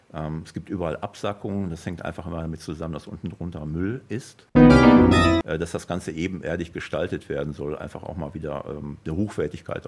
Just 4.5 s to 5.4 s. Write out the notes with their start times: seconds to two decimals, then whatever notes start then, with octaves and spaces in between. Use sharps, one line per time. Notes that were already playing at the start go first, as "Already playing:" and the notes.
4.55 A#1 D#3 B3 D#4
4.69 C2 C#4 G4 B5 D6 F6
4.83 G3 A#3 B3 D#4
4.96 A1 F2 F#3
5.10 G#1 F2 E5 D#6 A6 A#6
5.24 E4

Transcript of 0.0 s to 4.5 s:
es gibt überall Absackungen. Das hängt einfach immer damit zusammen, dass unten drunter Müll ist.